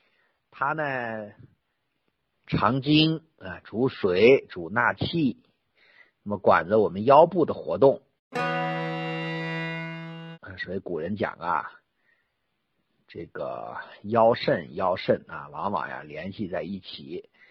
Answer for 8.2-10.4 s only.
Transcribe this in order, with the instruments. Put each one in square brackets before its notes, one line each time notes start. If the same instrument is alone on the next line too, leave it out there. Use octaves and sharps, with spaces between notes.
[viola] E3 [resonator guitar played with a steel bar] B3 C#5